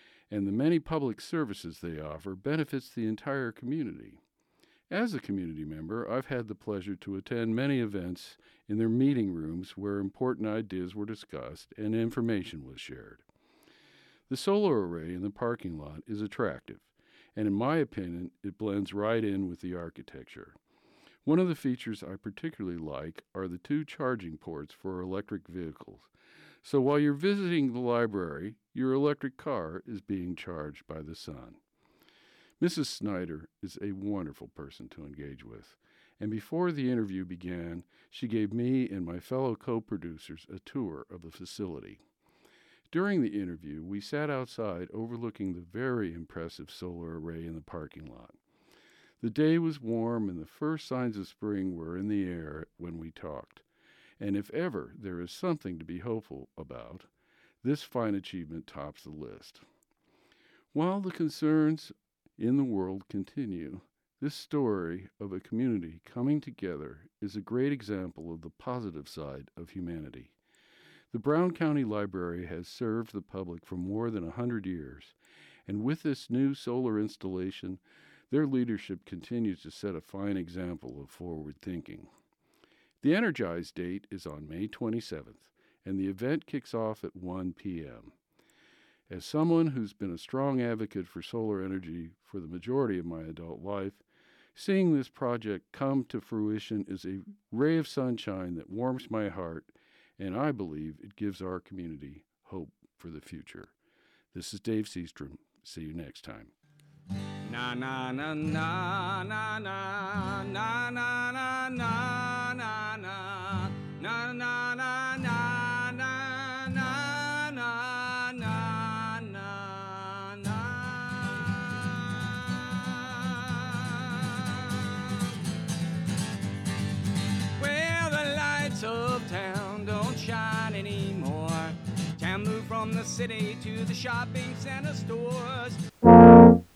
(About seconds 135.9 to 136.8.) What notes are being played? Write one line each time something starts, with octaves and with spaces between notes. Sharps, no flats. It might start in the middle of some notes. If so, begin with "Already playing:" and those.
F2 A#3